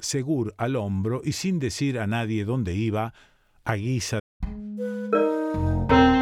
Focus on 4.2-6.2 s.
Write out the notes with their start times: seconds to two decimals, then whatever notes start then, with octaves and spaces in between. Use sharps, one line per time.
4.43 G#3
4.78 B4
5.13 D#4 A#4 D5
5.54 F1
5.89 D#1 C4 A#4 C#5 A#5